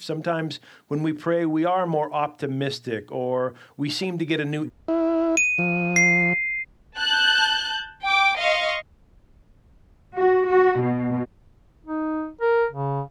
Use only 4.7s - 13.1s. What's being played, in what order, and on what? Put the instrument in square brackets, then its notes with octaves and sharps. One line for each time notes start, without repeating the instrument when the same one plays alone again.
[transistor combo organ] E4
[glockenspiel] D#7
[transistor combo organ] F3
[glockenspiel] C7
[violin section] A5 F#6 G6
G5 D6
D#5 F5 C6 C#6
[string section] F#4
F#4
B2
[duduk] D#4
A#4
C#3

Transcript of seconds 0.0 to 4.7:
Sometimes when we pray, we are more optimistic, or we seem to get a new